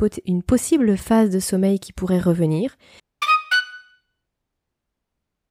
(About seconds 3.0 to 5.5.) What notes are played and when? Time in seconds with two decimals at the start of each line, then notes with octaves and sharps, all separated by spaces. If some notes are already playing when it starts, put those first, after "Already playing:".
3.22 D6
3.28 D#6
3.51 F#6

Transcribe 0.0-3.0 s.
possible phase de sommeil qui pourrait revenir.